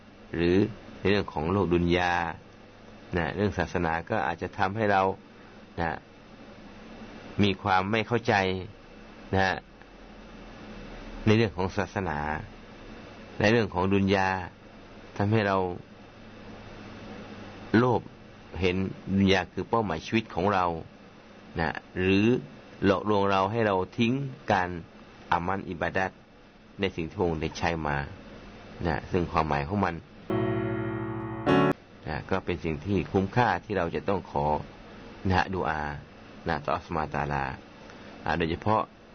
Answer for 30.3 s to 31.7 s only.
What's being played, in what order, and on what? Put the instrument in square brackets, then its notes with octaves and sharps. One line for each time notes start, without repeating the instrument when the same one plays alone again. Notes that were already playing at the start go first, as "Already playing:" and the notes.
Already playing: [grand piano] B1 A2 F#3
D3 F#3 A3 C#4